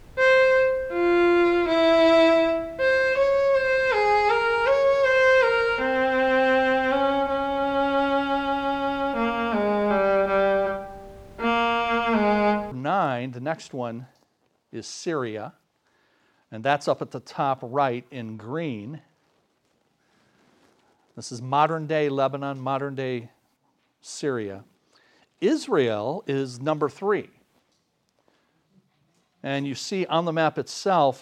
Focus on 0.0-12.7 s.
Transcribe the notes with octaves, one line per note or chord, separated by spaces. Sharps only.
C5
F4
E4
C5
C#5
C5
G#4
A#4
C#5
C5
A#4
C4
C#4
C#4
A#3
G#3
G3
G3
A#3
G#3